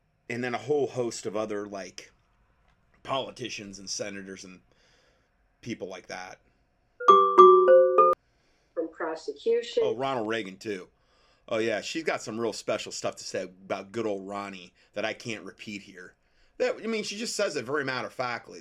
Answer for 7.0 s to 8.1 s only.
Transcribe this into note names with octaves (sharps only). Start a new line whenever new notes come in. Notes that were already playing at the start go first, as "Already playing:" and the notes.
Already playing: B4
G4 D6
F#4 D6
C5
A4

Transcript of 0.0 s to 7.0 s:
and then a whole host of other like politicians and senators and people like that.